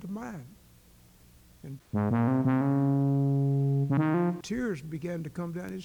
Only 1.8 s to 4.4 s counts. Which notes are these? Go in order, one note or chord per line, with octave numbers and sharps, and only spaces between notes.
G#2
A#2
C3
C3
C#3
C#3
D#3
F3